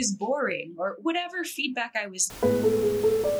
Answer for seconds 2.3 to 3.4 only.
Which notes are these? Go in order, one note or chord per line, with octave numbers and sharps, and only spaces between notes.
A2 G#3 B3 B4
A4
G#4
A4
D5